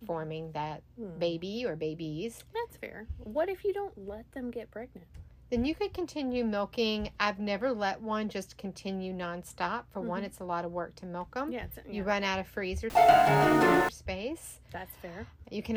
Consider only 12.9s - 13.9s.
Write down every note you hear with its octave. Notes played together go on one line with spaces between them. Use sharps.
A4 A#4 F5 F#5 A5
G#3 E4 F5 F#5
F#2 D3 G#3
A#3 D#4 E4 F#4
F3 F#3 D4 F4 A4
F#3